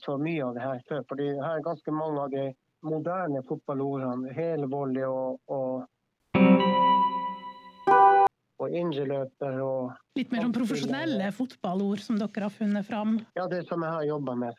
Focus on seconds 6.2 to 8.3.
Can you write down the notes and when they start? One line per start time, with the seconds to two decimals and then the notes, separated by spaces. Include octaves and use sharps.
6.35 F#3 G3 C4
6.60 B5
7.87 G4 B4